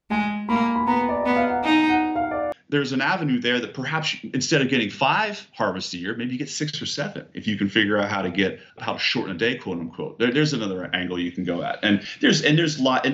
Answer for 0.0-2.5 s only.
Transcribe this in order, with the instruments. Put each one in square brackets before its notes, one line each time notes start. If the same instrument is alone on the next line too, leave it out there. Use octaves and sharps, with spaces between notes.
[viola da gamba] G#3 [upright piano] G#5
[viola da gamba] A#3 [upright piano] B5
[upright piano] B5
[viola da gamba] B3 [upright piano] A#5
[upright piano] D5
[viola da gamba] B3 [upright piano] D#5
[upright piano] F5
F#5
[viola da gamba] D#4 [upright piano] G#5
[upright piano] F#5
F5
D5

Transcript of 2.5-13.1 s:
there's an avenue there that perhaps instead of getting five harvests a year, maybe you get six or seven if you can figure out how to get how to shorten a day, quote unquote. There, there's another angle you can go at, and there's and there's a lot, and